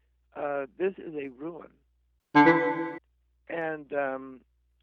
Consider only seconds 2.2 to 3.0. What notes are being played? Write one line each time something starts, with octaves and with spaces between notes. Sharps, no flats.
D3
E3